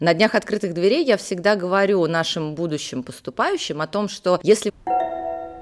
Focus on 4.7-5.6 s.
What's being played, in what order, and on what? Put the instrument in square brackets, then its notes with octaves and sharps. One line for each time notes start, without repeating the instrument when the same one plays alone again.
[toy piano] E4 B4 F#5
E5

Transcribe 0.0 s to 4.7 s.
На днях открытых дверей я всегда говорю говорю нашим будущим поступающим о том, что если